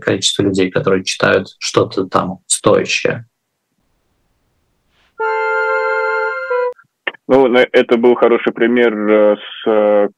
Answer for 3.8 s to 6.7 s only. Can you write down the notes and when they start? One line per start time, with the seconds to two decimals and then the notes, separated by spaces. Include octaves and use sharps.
5.20 A4 C5 F6
6.50 B4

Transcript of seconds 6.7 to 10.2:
Ну, это был хороший пример э, с э,